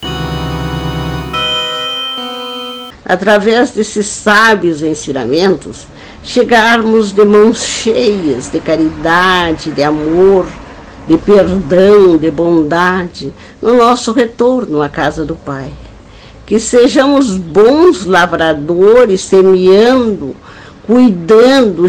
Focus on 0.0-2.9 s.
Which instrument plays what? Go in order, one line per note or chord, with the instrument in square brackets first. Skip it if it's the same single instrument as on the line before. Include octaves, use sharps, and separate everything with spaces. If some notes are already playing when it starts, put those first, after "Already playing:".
[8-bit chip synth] C#2 F#4 D#6 [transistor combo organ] C3 D#3 E3 [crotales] F#7
[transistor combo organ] C4 [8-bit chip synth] B4 D#5 [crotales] E6 D#7 G7
[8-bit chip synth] B3